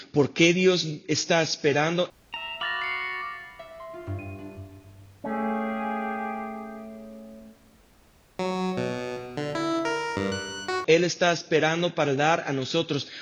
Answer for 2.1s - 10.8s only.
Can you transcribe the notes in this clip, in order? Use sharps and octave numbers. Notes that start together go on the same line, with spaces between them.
E5 A#5
F#4 F5 B5 D6 A6 A#6
C7 C#7
E5
C6
F4
G2
D#7
D4
A3 C#4 G4 G#4 F5
F#3
B2
D3
E4
A#4
G2
F#6
F#4